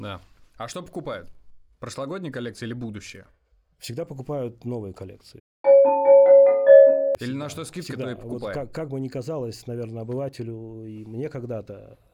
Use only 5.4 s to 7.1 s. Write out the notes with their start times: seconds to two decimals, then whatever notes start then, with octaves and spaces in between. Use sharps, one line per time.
5.64 C#5 G#5
5.85 C#4 A5
6.05 C#5 G#5
6.26 C#5 F#5
6.46 A4 F#5
6.66 C#5 D#5
6.87 C#4